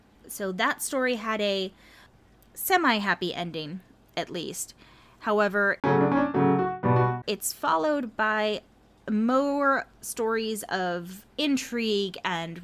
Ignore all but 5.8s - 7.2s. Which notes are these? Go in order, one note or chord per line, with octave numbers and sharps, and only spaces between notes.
C#3 F#3 A3 C#4
D4
C#4
D4
C#3 F#3 A3
F#4
B2 G3 B3
F#4